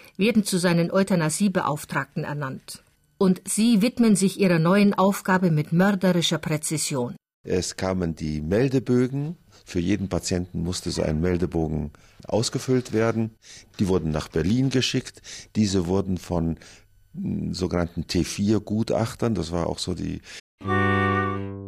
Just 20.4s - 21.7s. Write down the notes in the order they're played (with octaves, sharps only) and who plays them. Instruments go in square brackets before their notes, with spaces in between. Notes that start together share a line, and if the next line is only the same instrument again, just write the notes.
[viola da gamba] G2 [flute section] F#4 D6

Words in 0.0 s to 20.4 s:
werden zu seinen Euthanasiebeauftragten ernannt. Und sie widmen sich ihrer neuen Aufgabe mit mörderischer Präzision. Es kamen die Meldebögen. Für jeden Patienten musste so ein Meldebogen ausgefüllt werden. Die wurden nach Berlin geschickt. Diese wurden von sogenannten T4-Gutachtern, das war auch so die,